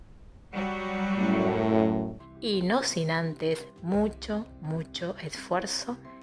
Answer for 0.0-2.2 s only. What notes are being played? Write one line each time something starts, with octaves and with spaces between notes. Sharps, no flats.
F#3 G3 F#4
F#2 A2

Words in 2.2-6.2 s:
y no sin antes mucho, mucho esfuerzo